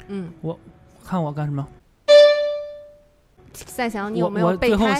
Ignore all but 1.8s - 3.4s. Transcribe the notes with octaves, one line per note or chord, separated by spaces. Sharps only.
D5